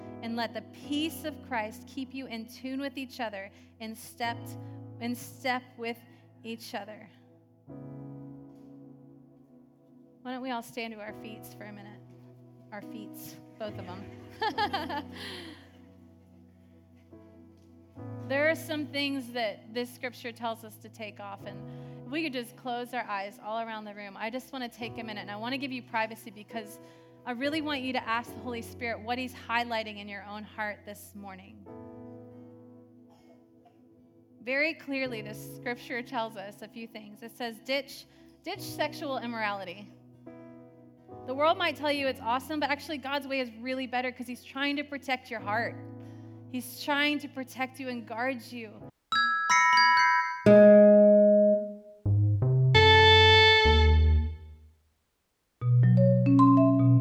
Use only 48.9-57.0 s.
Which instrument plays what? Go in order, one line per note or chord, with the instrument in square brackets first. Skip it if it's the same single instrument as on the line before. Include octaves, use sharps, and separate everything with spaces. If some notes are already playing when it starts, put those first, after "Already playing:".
[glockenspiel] E6 G#6
B5 E6 A#6 C7 C#7
B5 G#6
G6 C7
[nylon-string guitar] G#3
[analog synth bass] G#2
C3
[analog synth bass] F#2 [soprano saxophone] A4
[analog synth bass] D#2
[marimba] B2
F#3
C#5
C#4
C6
E5
B2